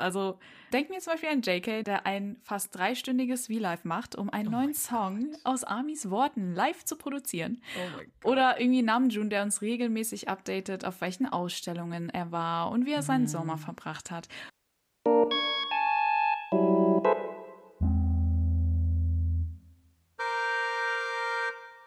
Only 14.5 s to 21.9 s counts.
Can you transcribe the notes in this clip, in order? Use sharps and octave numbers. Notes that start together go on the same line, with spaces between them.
A#3 D4 A#4
C#6 G#6
G#5 A5
F#3 G3 E4
G#4 A4 B4 C5 E5
E2 G#3 C4
A#4 C5 A#5 D6 F6 G6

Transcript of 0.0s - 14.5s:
Also denken wir zum Beispiel an JK, der ein fast dreistündiges V-Live macht, um einen neuen Song aus Armys Worten live zu produzieren. Oder irgendwie Namjoon, der uns regelmäßig updatet, auf welchen Ausstellungen er war und wie er seinen Sommer verbracht hat.